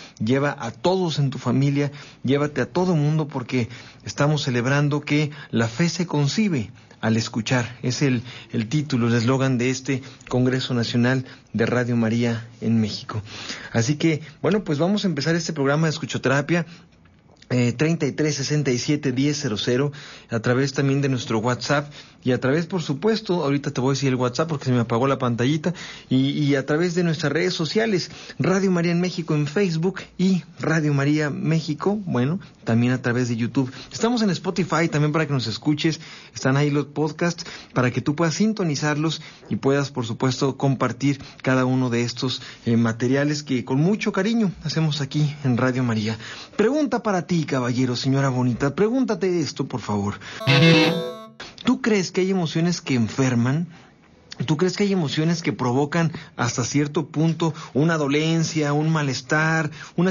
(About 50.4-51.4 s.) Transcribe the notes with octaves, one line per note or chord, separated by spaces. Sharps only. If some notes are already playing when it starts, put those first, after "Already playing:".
Already playing: A3
E2 C#3
B2 E3
D#3
A3